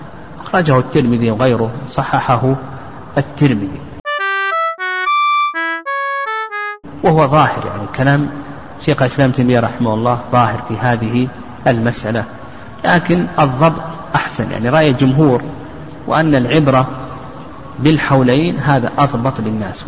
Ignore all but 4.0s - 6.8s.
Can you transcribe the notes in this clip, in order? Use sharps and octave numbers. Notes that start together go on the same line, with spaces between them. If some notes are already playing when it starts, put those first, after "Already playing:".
D5
G4
E5
F#4
D6
E4
C#5
A4
G#4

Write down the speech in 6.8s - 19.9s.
وهو ظاهر يعني كلام شيخ الإسلام تيمية رحمه الله ظاهر في هذه المسألة. لكن الضبط أحسن يعني رأي الجمهور وأن العبرة بالحولين هذا أضبط للناس.